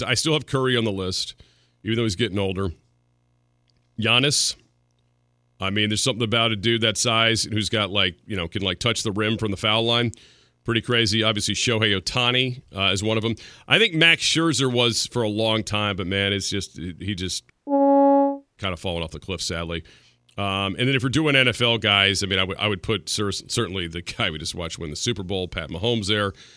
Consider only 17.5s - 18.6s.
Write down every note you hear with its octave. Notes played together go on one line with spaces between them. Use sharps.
C#4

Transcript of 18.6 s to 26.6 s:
kind of fallen off the cliff, sadly. Um, and then if we're doing NFL guys, I mean, I would would put cer- certainly the guy we just watched win the Super Bowl, Pat Mahomes, there,